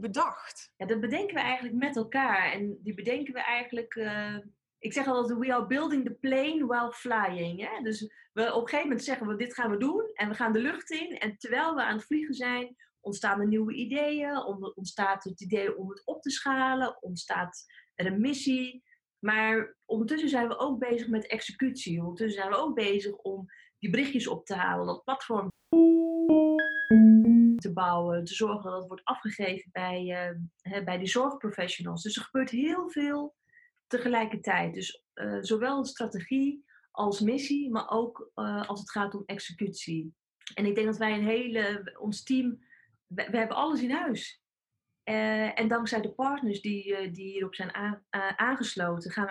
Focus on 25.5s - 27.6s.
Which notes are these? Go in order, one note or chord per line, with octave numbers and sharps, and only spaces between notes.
E4
D#4
G#6
A3
A#3